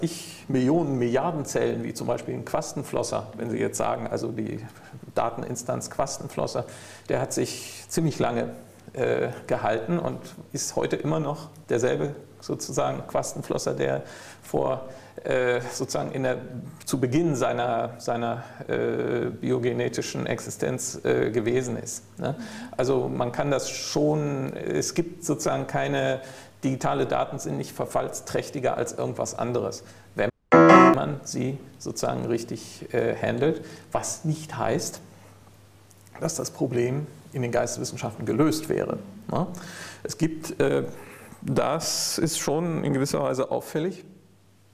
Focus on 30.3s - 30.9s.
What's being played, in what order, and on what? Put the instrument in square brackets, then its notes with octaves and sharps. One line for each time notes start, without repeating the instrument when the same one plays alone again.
[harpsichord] E2 [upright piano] E4
[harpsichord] C3 F#3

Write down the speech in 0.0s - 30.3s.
ich, Millionen, Milliarden Zellen, wie zum Beispiel ein Quastenflosser, wenn Sie jetzt sagen, also die Dateninstanz Quastenflosser, der hat sich ziemlich lange äh, gehalten und ist heute immer noch derselbe sozusagen Quastenflosser, der vor äh, sozusagen in der, zu Beginn seiner, seiner äh, biogenetischen Existenz äh, gewesen ist. Ne? Also man kann das schon, es gibt sozusagen keine, digitale Daten sind nicht verfallsträchtiger als irgendwas anderes, wenn